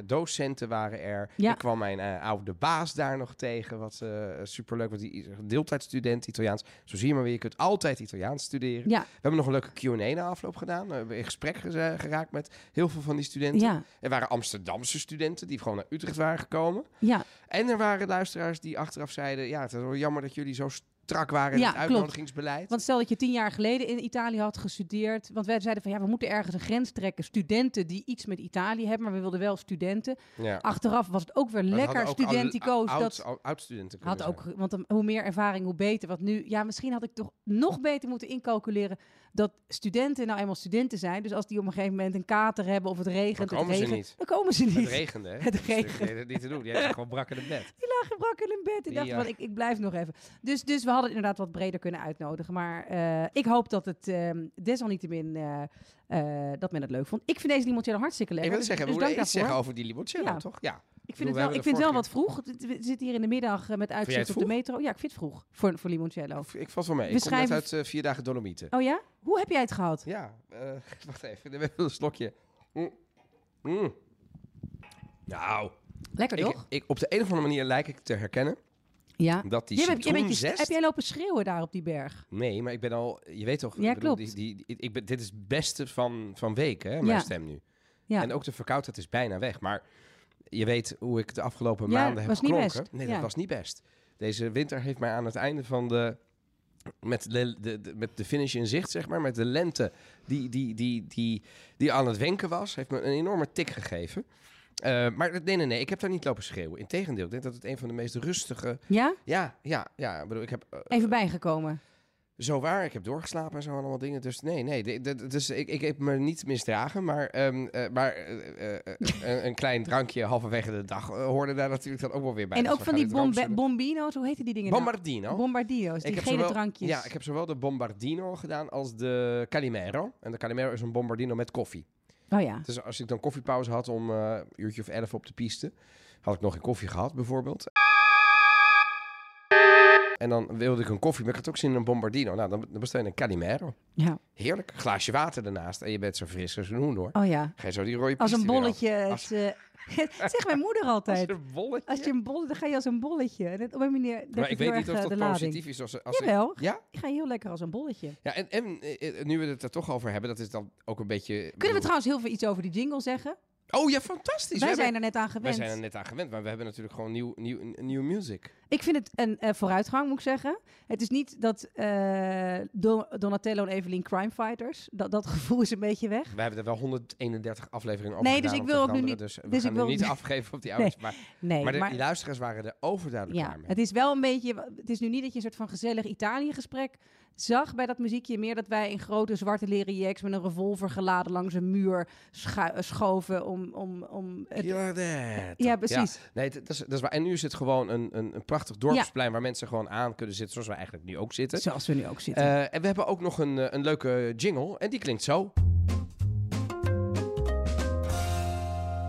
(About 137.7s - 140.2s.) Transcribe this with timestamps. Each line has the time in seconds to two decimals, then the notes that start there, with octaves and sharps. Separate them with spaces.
137.76 G#5 D6 D#6
139.51 G4 G#4 D#5 A5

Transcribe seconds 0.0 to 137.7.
docenten waren er. Ja. Ik kwam mijn eh, oude baas daar nog tegen. Wat eh, superleuk, want die is een deeltijdstudent Italiaans. Zo zie je maar weer, je kunt altijd Italiaans studeren. Ja, We hebben nog een leuke Q&A na afloop gedaan. We hebben in gesprek geze- geraakt met heel veel van die studenten. ja, Er waren Amsterdamse studenten die gewoon naar Utrecht waren gekomen. ja. En er waren luisteraars die achteraf zeiden... ja, het is wel jammer dat jullie zo strak waren in Ja, het klopt. uitnodigingsbeleid. Want stel dat je tien jaar geleden in Italië had gestudeerd. Want wij zeiden van ja, we moeten ergens een grens trekken. Studenten die iets met Italië hebben, maar we wilden wel studenten. ja. Achteraf was het ook weer Maar het lekker ook studentico's. oud- dat oud- oud-studenten had ook, zijn. want dan- hoe meer ervaring, hoe beter. Want nu, ja, misschien had ik toch nog beter moeten incalculeren dat studenten nou eenmaal studenten zijn. Dus als die op een gegeven moment een kater hebben of het regent, Dan het komen ze regent, niet. dan komen ze niet. Het regende, hè? Het regende. Niet te doen. Die hebben gewoon brak in het bed. Die lag gebrak in een bed. Ik dacht Ja. van, ik, ik blijf nog even. Dus, dus we hadden het inderdaad wat breder kunnen uitnodigen. Maar eh, ik hoop dat het ehm, desalniettemin eh, eh, dat men het leuk vond. Ik vind deze limoncello hartstikke Ik lekker. wil dus, zeggen, dus we moeten iets zeggen over die limoncello, Ja. toch? Ja. Ik vind het wel, ik vind het wel wat vroeg. We zitten hier in de middag met uitzicht op de metro. Ja, ik vind het vroeg voor, voor limoncello. Ik valt wel mee. We Ik kom net uit vier dagen Dolomieten. Oh ja? Hoe heb jij het gehad? Ja, wacht even. Een slokje. Mm. Mm. Nou, Lekker ik, toch? ik, op de een of andere manier lijk ik te herkennen Ja. dat die bent je- citroenzest... heb jij lopen schreeuwen daar op die berg? Nee, maar ik ben al... Je weet toch... Ja, bedoel, klopt. Die, die, ik ben, dit is het beste van, van weken, hè, mijn Ja. stem nu. Ja. En ook de verkoudheid is bijna weg. Maar je weet hoe ik de afgelopen Ja, maanden heb geklonken. Nee, dat was niet best. Deze winter heeft mij aan het einde van de... Met de, de, de- met de finish in zicht, zeg maar. Met de lente die, die, die, die, die aan het wenken was. Heeft me een enorme tik gegeven. Eh, maar nee, nee, nee. Ik heb daar niet lopen schreeuwen. Integendeel, ik denk dat het een van de meest rustige... Ja? Ja, ja, ja. Ik bedoel, ik heb... eh, Even bijgekomen. Zo waar, ik heb doorgeslapen en zo allemaal dingen. Dus nee, nee. Dus ik, ik heb me niet misdragen. Maar, ehm, eh, maar eh, eh, een, een klein drankje halverwege de dag eh, hoorde daar natuurlijk dan ook wel weer bij. En Dus ook van die bombe- bombino's, hoe heette die dingen nou? Bombardino. Bombardino's, die gele zowel- drankjes. Ja, ik heb zowel de Bombardino gedaan als de Calimero. En de Calimero is een Bombardino met koffie. Oh ja. Dus als ik dan koffiepauze had om eh, een uurtje of elf op de piste, had ik nog geen koffie gehad bijvoorbeeld.